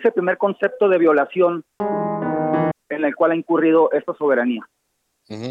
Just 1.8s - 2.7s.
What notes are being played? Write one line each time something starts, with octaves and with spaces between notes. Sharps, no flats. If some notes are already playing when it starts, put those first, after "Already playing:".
Already playing: G3 G#3
E3
D#3 B3
E3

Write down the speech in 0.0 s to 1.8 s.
el primer concepto de violación